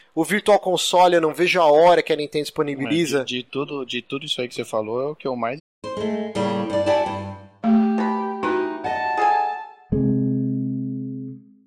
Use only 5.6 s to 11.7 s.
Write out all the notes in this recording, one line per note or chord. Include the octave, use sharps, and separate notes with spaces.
C5
G#3 A3
A2 C#3 G3 A#3
G2 D5
E4 F#4 G4 D5 G#5 A5
G2
A3 G4
B2 B5
E3 D#4 F#4 B4
D#5 F#5 A5
G#4 A4 G#5
C3 G#3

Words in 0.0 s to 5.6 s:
O Virtual Console, eu não vejo a hora que a Nintendo disponibiliza. De, de, tudo, de tudo isso aí que você falou, é o que eu mais